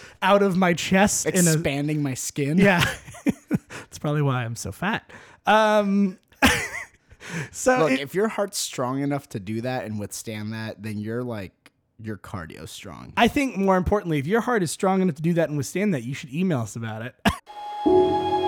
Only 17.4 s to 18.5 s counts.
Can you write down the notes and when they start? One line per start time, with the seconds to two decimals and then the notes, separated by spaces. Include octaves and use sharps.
17.54 G#5
17.86 E4 F#4